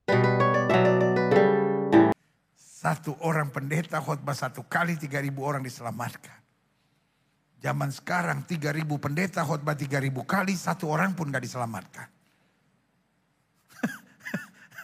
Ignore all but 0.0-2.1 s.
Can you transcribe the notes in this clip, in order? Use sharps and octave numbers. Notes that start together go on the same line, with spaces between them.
B2 G3 B4
B4
C#5
D5
B2 F#3 E5
D5
D5
B4
C#3 G3 A4
A2 E3 G3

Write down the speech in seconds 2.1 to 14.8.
Satu orang pendeta khotbah satu kali tiga ribu orang diselamatkan. Zaman sekarang tiga ribu pendeta khotbah tiga ribu kali satu orang pun gak diselamatkan.